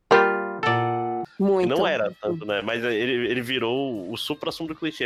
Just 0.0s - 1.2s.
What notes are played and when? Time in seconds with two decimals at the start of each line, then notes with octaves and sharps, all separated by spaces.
0.11 G3 A#3 F4 G4
0.63 A#2 A4 D5 F#5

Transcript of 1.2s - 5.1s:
muito. não era tanto, né? Mas ele, ele virou o supra-sumo do clichê.